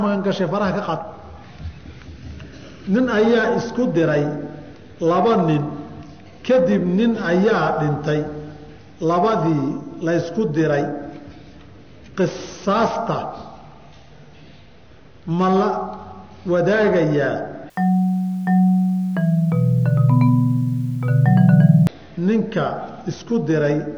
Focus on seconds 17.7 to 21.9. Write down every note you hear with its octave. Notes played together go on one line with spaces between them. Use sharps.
F#3
F#3
E3
B2
D3
B2
B3
B3
B2
D3
F#3
E3
D3
E3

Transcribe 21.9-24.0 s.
ninka isku diray